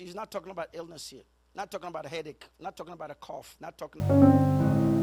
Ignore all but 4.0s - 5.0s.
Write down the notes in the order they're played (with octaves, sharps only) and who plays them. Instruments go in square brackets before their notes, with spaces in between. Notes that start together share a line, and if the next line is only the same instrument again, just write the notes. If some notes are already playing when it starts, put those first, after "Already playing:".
Already playing: [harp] G1 G2 D3
[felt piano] C#4
C4
[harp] A1 A2 E3 G#3 C#4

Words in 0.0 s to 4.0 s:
He's not talking about illness here. Not talking about a headache. Not talking about a cough. Not talking